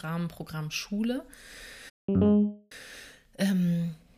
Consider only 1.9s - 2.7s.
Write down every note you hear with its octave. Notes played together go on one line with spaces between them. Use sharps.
G3
F#2
G#3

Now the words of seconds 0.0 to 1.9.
Rahmenprogramm Schule.